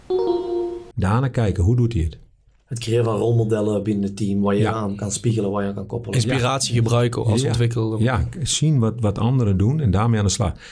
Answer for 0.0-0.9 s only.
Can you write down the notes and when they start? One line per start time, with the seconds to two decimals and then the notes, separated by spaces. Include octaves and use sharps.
0.10 F#4
0.19 A#4
0.27 F4